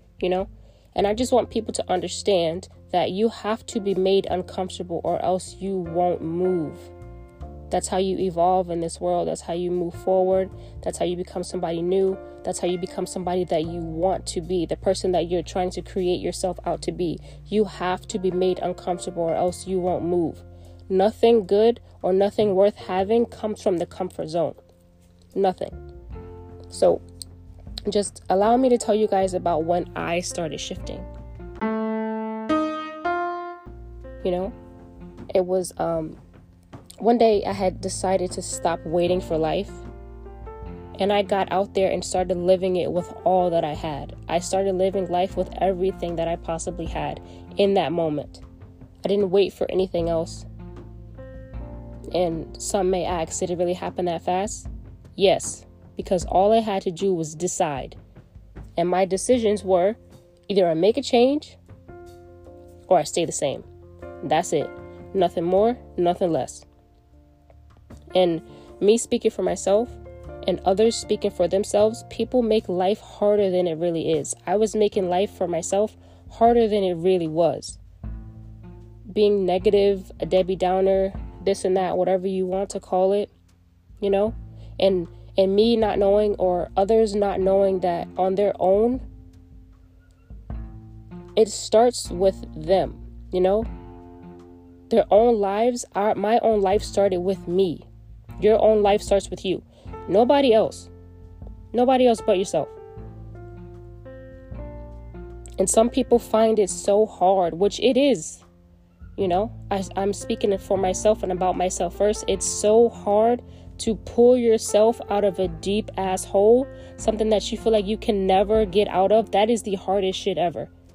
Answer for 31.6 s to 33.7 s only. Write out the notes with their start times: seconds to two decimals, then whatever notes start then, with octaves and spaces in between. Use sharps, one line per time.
31.61 A3
32.49 D#4
33.05 F4